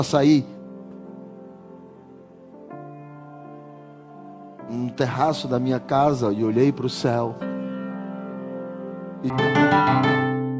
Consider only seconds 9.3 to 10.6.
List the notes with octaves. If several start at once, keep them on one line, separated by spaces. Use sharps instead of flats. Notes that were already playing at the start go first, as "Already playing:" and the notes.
Already playing: C3
A4
D4
G3
C3
A4